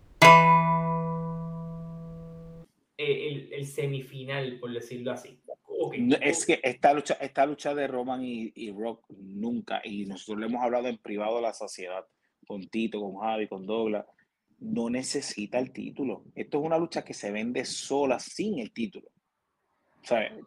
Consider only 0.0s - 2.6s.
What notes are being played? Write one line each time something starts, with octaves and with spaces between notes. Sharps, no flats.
E3 B4